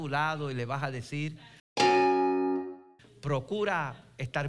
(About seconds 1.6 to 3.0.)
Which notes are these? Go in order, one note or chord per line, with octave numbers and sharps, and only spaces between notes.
F#2 G#5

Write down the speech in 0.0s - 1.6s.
tu lado y le vas a decir,